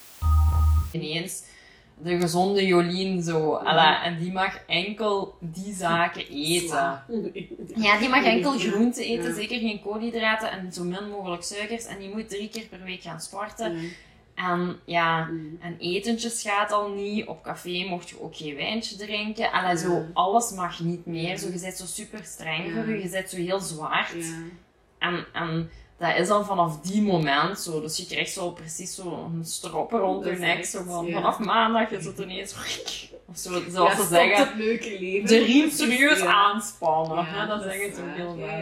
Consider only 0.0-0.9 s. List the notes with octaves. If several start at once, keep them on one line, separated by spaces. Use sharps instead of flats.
D#2
D#2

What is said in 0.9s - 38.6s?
ineens de gezonde Jolien zo. Alla, en die mag enkel die zaken eten. Ja, die mag enkel Ja. groenten eten, zeker geen koolhydraten en zo min mogelijk suikers. En die moet drie keer per week gaan sporten. En ja, Mhm. en etentjes gaat al niet. Op café mocht je ook geen wijntje drinken. En Ja. zo, alles mag niet meer. Ja. Zo, je bent zo super streng voor je. Je bent zo heel zwart. Ja. En, en dat is al vanaf die moment zo. Dus je krijgt zo precies zo een stroppen rond je Dat nek. Zo van, ja. vanaf maandag is het ineens... Of zo, zoals Ja, ze zeggen, het leuke leven. de riem serieus Ja. aanspannen. Ja, dat is zeggen ze ook heel vaak.